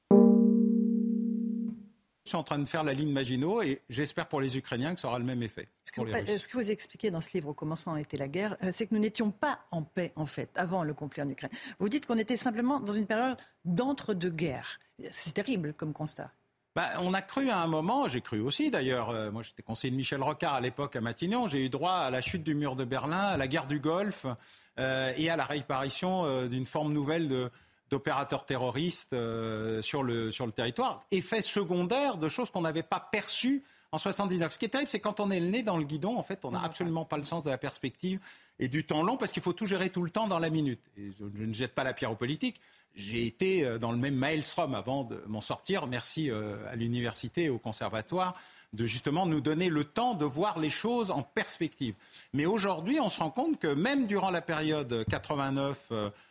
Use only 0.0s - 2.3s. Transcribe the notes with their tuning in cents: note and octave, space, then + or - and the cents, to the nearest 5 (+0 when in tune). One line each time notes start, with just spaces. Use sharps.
G3 +40 A#3 +0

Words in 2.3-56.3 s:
Ils sont en train de faire la ligne Maginot et j'espère pour les Ukrainiens que ça aura le même effet. Ce que, vous, ce que vous expliquez dans ce livre, Comment a été la guerre, euh, c'est que nous n'étions pas en paix, en fait, avant le conflit en Ukraine. Vous dites qu'on était simplement dans une période d'entre-deux-guerres. C'est terrible comme constat. Bah, on a cru à un moment, j'ai cru aussi d'ailleurs, euh, moi j'étais conseiller de Michel Rocard à l'époque à Matignon, j'ai eu droit à la chute du mur de Berlin, à la guerre du Golfe euh, et à la réapparition euh, d'une forme nouvelle de, d'opérateurs terroristes sur, le, sur le territoire. Effet secondaire de choses qu'on n'avait pas perçues en 79. Ce qui est terrible, c'est quand on est le nez dans le guidon, en fait, on n'a absolument pas le sens de la perspective et du temps long parce qu'il faut tout gérer tout le temps dans la minute. Et je, ne jette pas la pierre aux politiques. J'ai été euh, dans le même maelstrom avant de m'en sortir. Merci euh, à l'université et au conservatoire de justement nous donner le temps de voir les choses en perspective. Mais aujourd'hui, on se rend compte que même durant la période 89, euh,